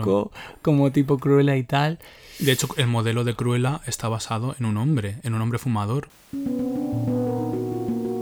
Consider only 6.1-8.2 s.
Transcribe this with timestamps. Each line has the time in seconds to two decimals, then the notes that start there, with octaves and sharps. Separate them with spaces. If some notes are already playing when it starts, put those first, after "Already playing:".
6.33 C#4
6.46 B3
6.59 C4
6.76 D4
6.93 A#2
7.08 B3
7.27 A#4
7.38 D#4
7.53 F#4
7.72 F4
7.88 A#3
8.05 F#4